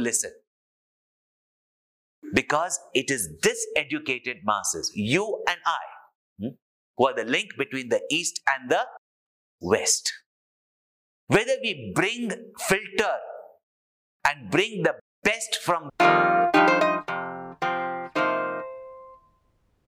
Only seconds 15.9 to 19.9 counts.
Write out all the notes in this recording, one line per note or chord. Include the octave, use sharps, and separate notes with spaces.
F2 D#3 G3 A#3 F4
G2 F3 D#4 G4
C5
D#5
F2 C3
C3 F3 C4
C3 F3 A#3 D#4 C5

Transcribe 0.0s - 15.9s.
listen. Because it is this educated masses, you and I, hmm, who are the link between the East and the West. Whether we bring, filter, and bring the best from